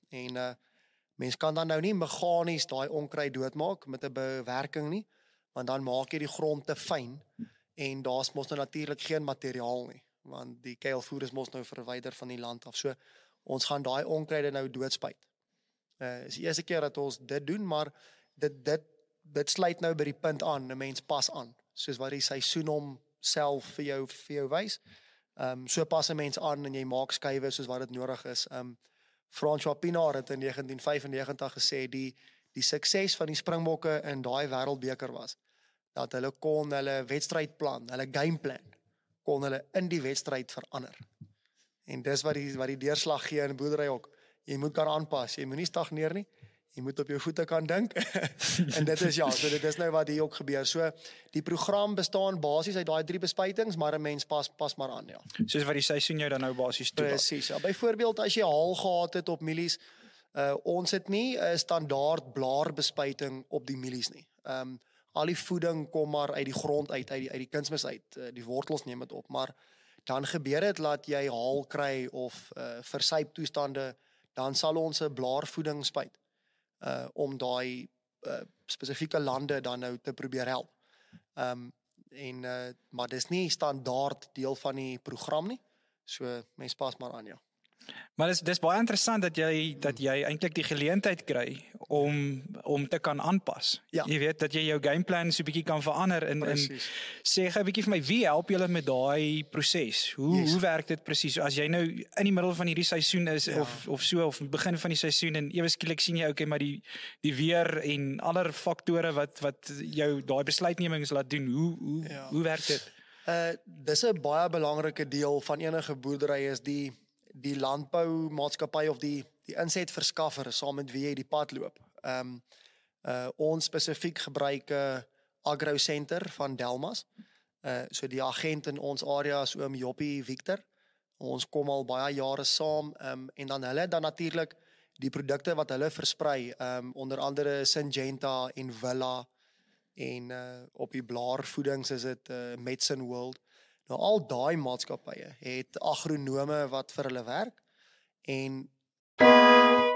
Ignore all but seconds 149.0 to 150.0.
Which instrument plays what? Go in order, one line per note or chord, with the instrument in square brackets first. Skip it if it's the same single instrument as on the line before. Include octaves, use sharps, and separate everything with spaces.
[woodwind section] E3 A#3 G#4 [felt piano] B3 B6 [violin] B4 [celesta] D#5 C6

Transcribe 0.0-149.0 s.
En uh mens kan dan nou nie meganies daai onkruid doodmaak met 'n bewerking nie, want dan maak jy die grond te fyn en daar's mos nou natuurlik geen materiaal nie want die kuilvoer is mos nou verwyder van die land af. So ons gaan daai onkruide nou doodspuit. Uh is die eerste keer dat ons dit doen, maar dit dit dit sluit nou by die punt aan, 'n mens pas aan, soos wat die seisoen hom self vir jou vir jou wys. Ehm um, so pas 'n mens aan en jy maak skuwe soos wat dit nodig is. Ehm um, François Pinaar het in 1995 gesê die die sukses van die Springbokke in daai wêreldbeker was dat hulle kon hulle wedstrydplan, hulle gameplan kon hulle in die wedstryd verander. En dis wat die wat die deurslag gee in boerdery ook. Jy moet kan aanpas. Jy moenie stagneer nie. Jy moet op jou voete kan dink. en dit is ja, so dit is nou wat hier ook gebeur. So die program bestaan basies uit daai drie bespuitings, maar 'n mens pas pas maar aan, ja. Soos wat die seisoen jou dan nou basies toe. Presies. Ja, byvoorbeeld as jy haal gehad het op mielies, uh ons het nie 'n standaard blaarbespuiting op die mielies nie. Ehm um, al die voeding kom maar uit die grond uit uit die uit die kunsmis uit uh, die wortels neem dit op maar dan gebeur dit dat jy haal kry of uh, versuip toestande dan sal ons 'n blaarvoeding spuit uh om daai uh, spesifieke lande dan nou te probeer help. Ehm um, en uh maar dis nie standaard deel van die program nie. So mens pas maar aan ja. Maar dis dis baie interessant dat jy dat jy eintlik die geleentheid kry om om te kan aanpas. Ja. Jy weet dat jy jou gameplan so 'n bietjie kan verander in in sê gou 'n bietjie vir my wie help julle met daai proses? Hoe yes. hoe werk dit presies? As jy nou in die middel van hierdie seisoen is ja. of of so of begin van die seisoen en ewe skielik sien jy okay maar die die weer en ander faktore wat wat jou daai besluitnemings laat doen. Hoe hoe ja. hoe werk dit? Uh dis 'n baie belangrike deel van enige boerdery is die die landboumaatskappy of die die insetverskaffer saam met wie jy die pad loop. Ehm um, uh ons spesifiek gebruik 'n uh, agro center van Delmas. Uh so die agent in ons area is oom Joppie Victor. Ons kom al baie jare saam ehm um, en dan hulle dan natuurlik die produkte wat hulle versprei ehm um, onder andere Syngenta en Villa en uh op die blaarvoedings is dit uh Medicine World. Nou al daai maatskappye het agronome wat vir hulle werk en